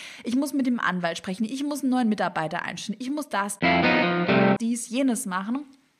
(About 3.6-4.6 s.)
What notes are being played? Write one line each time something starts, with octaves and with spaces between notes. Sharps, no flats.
F2 E4 F5
F3 B3 D#4
F3
C3 G3 A3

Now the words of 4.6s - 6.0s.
dies, jenes machen.